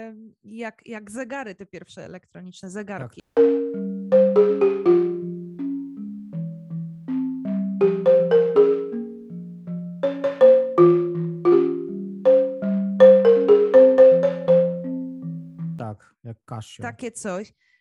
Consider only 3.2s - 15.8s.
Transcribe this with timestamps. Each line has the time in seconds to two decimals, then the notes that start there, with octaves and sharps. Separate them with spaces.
3.37 C#4 A#4
3.74 G3
4.12 G3 C5
4.36 G#4
4.49 C#4
4.61 G4
4.86 F3 F4
5.22 F3
5.59 C#4
5.97 G#3
6.33 E3
6.71 E3
7.08 C4
7.45 G3
7.81 F3 G4
8.06 C5
8.19 F3
8.31 A#4
8.55 C#4 G#4
8.92 A#3
9.30 F3
9.67 F3
10.03 C#4 C#5
10.24 C#5
10.41 A#3 C5
10.78 E3 F4
11.15 E3
11.45 F4
11.52 C#4 G4
11.89 G3
12.25 C#4 C5
12.62 G3
13.00 G3 C5
13.25 A#4
13.36 C#4
13.48 G#4
13.74 C4 C5
13.98 C5
14.11 F3
14.23 C#5
14.47 F3 C5
14.84 C4
15.22 E3
15.59 E3